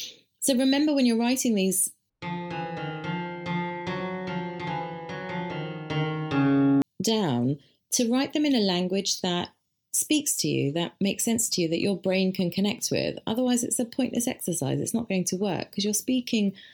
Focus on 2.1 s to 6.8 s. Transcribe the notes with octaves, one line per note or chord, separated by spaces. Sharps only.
F3
E3
D#3
F3
F3
F#3
F3
F3
E3
F#3
F3
D#3
D#3
C#3